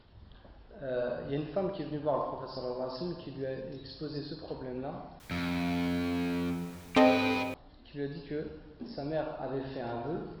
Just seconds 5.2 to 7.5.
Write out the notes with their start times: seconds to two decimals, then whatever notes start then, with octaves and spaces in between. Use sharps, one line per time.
5.31 F2
6.96 C4 G4 A4 B4 D#5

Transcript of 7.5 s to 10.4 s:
qui lui a dit que sa mère avait fait un vœu,